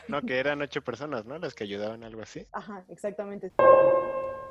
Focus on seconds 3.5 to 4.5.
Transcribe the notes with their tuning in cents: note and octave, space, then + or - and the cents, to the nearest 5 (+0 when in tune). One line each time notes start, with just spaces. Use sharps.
C5 +30